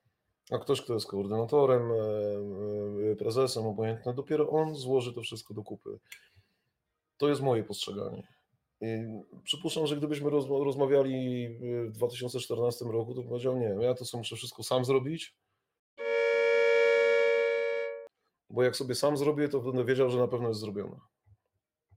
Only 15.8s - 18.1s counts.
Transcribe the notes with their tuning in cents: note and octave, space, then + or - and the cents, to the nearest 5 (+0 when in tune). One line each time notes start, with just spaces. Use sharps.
A#4 +0 C#5 +30